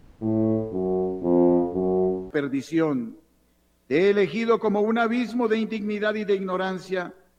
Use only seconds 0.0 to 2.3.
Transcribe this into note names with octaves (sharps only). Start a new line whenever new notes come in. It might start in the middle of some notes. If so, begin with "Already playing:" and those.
A2
F#2
F2
F#2